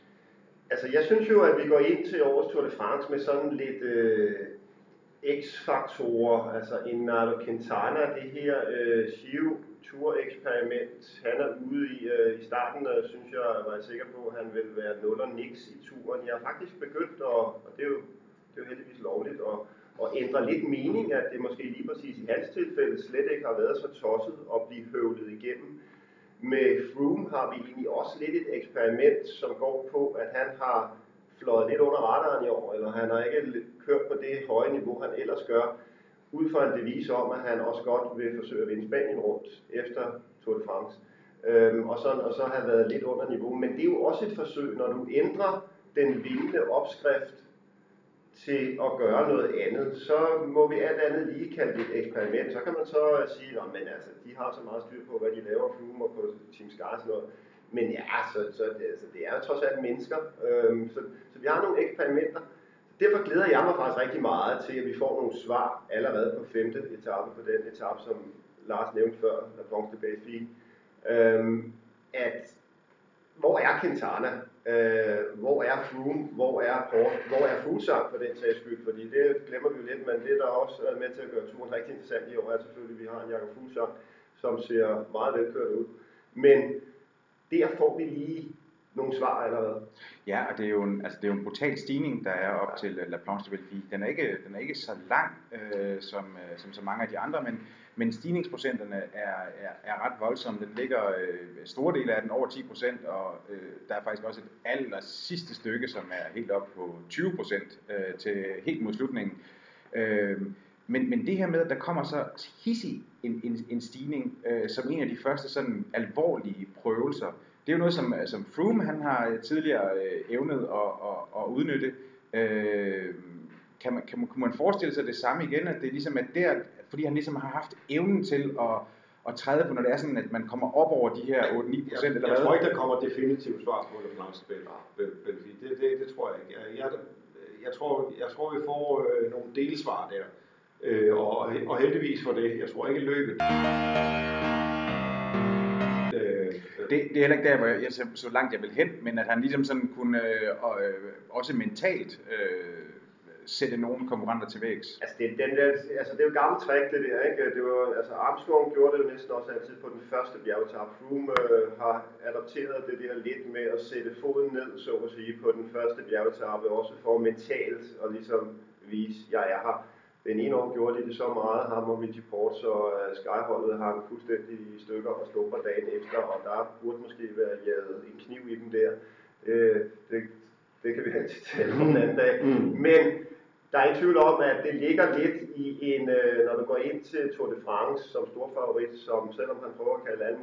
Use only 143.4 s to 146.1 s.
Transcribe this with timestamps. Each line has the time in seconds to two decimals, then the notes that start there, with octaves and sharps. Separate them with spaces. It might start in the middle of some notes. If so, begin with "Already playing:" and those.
Already playing: D#2 F5 F6
143.49 D#3 A#3
143.64 D#5
143.95 D#2 D#5
144.42 D#3 A#3
144.87 C2
145.34 A#2 G3
145.80 C2 D#5